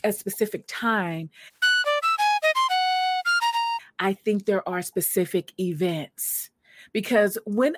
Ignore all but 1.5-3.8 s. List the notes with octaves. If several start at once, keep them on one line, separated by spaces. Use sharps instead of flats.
F#6
D5
E6
G#5
D#5
C6
F#5
F6
A#5
A#5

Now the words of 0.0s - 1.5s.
a specific time.